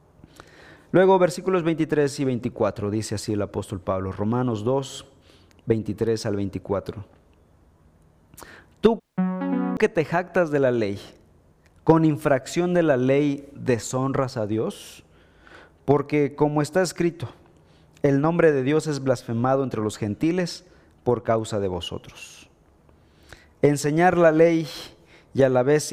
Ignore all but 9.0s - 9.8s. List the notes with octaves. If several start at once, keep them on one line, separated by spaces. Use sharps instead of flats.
F#3
C#4
B3